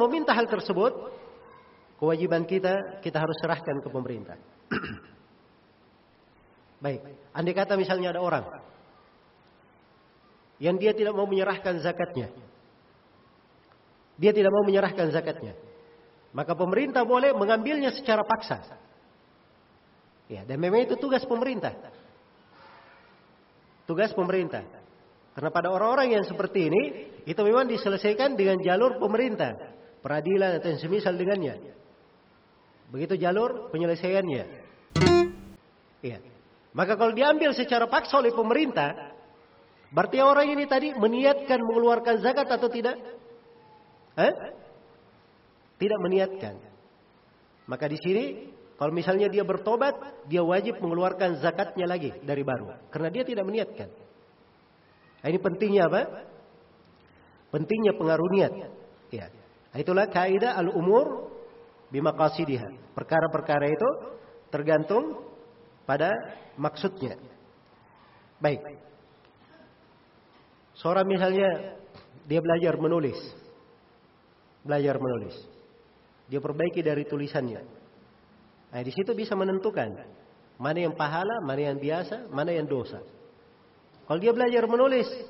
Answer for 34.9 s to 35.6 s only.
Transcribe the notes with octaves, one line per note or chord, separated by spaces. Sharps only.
E3
F#3
F4